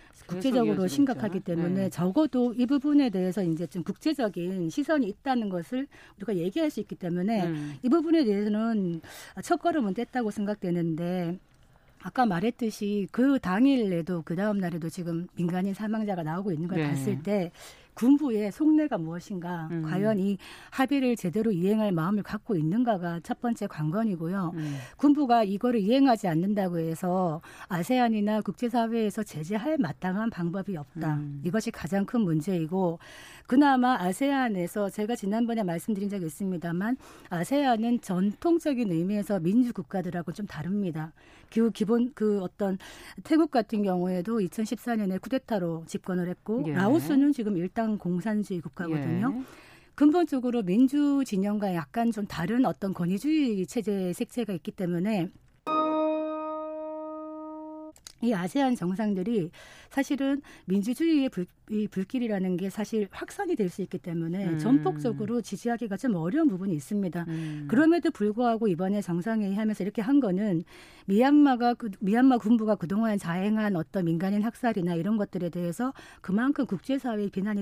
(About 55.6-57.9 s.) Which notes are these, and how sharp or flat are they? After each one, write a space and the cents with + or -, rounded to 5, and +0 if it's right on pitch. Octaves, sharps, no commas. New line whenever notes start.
D#4 +0 D#6 +0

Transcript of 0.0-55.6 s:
국제적으로 심각하기 때문에 네. 적어도 이 부분에 대해서 이제 좀 국제적인 시선이 있다는 것을 우리가 얘기할 수 있기 때문에 음. 이 부분에 대해서는 첫 걸음은 뗐다고 생각되는데 아까 말했듯이 그 당일에도 그 다음 날에도 지금 민간인 사망자가 나오고 있는 걸 네. 봤을 때 군부의 속내가 무엇인가, 음. 과연 이 합의를 제대로 이행할 마음을 갖고 있는가가 첫 번째 관건이고요. 음. 군부가 이거를 이행하지 않는다고 해서 아세안이나 국제사회에서 제재할 마땅한 방법이 없다. 음. 이것이 가장 큰 문제이고 그나마 아세안에서 제가 지난번에 말씀드린 적이 있습니다만 아세안은 전통적인 의미에서 민주 국가들하고 좀 다릅니다. 그 기본 그 어떤 태국 같은 경우에도 2014년에 쿠데타로 집권을 했고 예. 라오스는 지금 일당 공산주의 국가거든요. 예. 근본적으로 민주 진영과 약간 좀 다른 어떤 권위주의 체제 색채가 있기 때문에